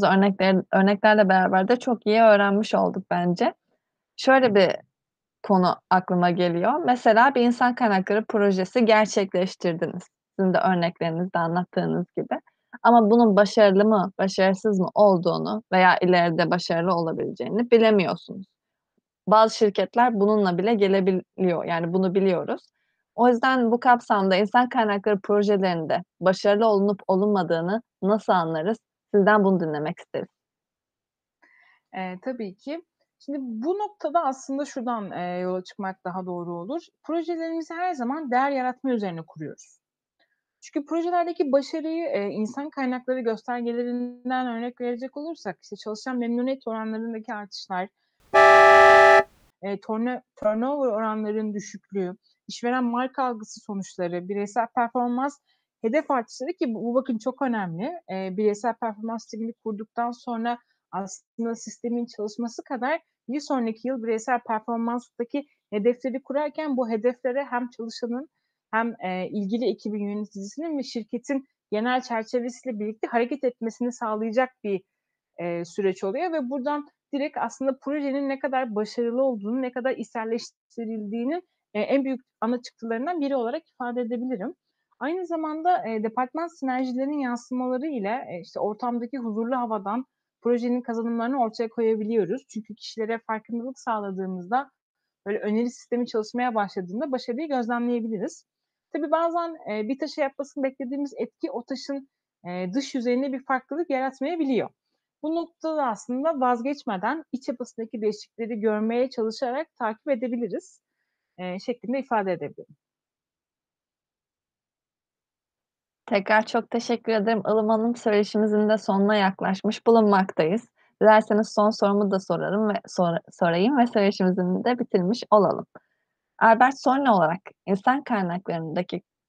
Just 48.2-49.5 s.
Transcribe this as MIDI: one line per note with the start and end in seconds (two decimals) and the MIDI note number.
48.34 49.19 67
48.34 49.19 74
48.34 49.19 76
48.34 49.19 80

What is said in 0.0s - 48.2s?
Örnekler örneklerle beraber de çok iyi öğrenmiş olduk bence. Şöyle bir konu aklıma geliyor. Mesela bir insan kaynakları projesi gerçekleştirdiniz. Sizin de örneklerinizde anlattığınız gibi. Ama bunun başarılı mı, başarısız mı olduğunu veya ileride başarılı olabileceğini bilemiyorsunuz. Bazı şirketler bununla bile gelebiliyor. Yani bunu biliyoruz. O yüzden bu kapsamda insan kaynakları projelerinde başarılı olunup olunmadığını nasıl anlarız? Sizden bunu dinlemek isteriz. Eee, tabii ki. Şimdi bu noktada aslında şuradan, eee, yola çıkmak daha doğru olur. Projelerimizi her zaman değer yaratma üzerine kuruyoruz. Çünkü projelerdeki başarıyı, eee, insan kaynakları göstergelerinden örnek verecek olursak, işte, çalışan memnuniyet oranlarındaki artışlar,